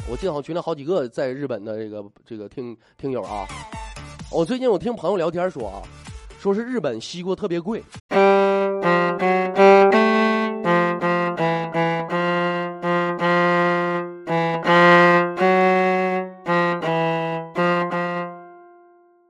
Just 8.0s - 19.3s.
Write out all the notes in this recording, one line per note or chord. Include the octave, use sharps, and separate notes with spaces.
G3
F3
F#3
G3
A3
F3
F3
E3
E3
F3
F3
F3
E3
F3
F#3
F3
E3
F3
F3